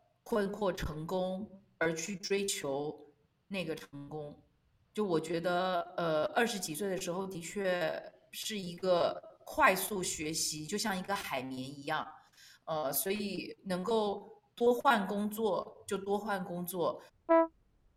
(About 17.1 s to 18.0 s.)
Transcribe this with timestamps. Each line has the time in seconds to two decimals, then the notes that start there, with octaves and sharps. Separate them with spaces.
17.30 E4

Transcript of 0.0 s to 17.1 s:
困惑成功而去追求那个成功。就我觉得，呃，二十几岁的时候的确是一个快速学习，就像一个海绵一样，呃，所以能够多换工作就多换工作。